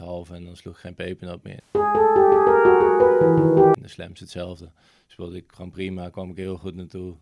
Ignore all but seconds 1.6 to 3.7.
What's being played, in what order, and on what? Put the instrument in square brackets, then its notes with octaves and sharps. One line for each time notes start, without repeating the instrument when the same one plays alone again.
[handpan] G#4
A4
G4
G#4
A#4
F#4
G#4
B4
E3
D#3
G4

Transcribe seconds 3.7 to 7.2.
In de slams hetzelfde. Speelde ik gewoon prima, kwam ik heel goed naartoe.